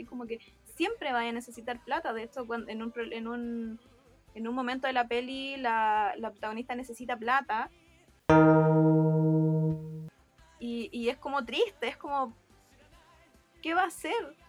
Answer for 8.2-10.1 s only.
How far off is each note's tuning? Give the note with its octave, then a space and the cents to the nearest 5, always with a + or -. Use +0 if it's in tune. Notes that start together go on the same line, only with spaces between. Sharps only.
D#3 +35 D#4 +25 A#4 +0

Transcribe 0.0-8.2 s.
Como que siempre vaya a necesitar plata. De hecho, cuando, en, un, en, un, en un momento de la peli la, la protagonista necesita plata